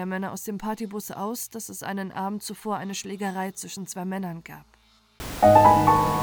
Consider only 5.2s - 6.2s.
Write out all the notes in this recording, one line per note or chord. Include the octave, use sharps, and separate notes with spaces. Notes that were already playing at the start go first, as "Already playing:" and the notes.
G#2 D#5 F#5
A5
G#5 B5
D#3
A5 C#6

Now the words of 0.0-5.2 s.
Männer aus dem Partybus aus, dass es einen Abend zuvor eine Schlägerei zwischen zwei Männern gab.